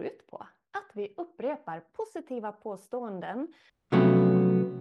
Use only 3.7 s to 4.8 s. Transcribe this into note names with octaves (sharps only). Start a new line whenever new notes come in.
C3 F3 F#3 A3 B3 C#4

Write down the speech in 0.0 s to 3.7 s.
ut på. Att vi upprepar positiva påståenden